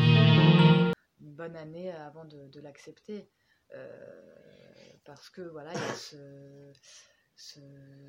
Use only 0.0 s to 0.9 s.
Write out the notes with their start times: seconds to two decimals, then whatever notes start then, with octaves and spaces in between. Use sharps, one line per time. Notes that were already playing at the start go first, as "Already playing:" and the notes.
Already playing: A#2 D#3
0.16 A3
0.37 F3
0.59 A#4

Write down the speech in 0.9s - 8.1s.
une bonne année avant de, de l'accepter. Euh, parce que voilà, il y a ce, ce-